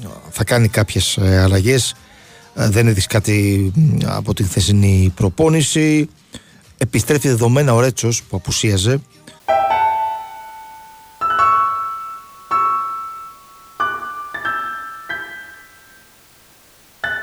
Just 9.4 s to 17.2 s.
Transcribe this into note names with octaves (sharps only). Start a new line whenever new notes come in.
E5 G5
F#5 A5
E6
F#6
C#6 E6
C#6 E6
D6 F#6
A6
E6 G6
G6 B6
F#6 A6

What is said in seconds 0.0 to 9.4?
θα κάνει κάποιες ε, αλλαγές. ε, δεν έδειξε κάτι μ, από τη χθεσινή προπόνηση. Επιστρέφει δεδομένα ο Ρέτσος που απουσίαζε.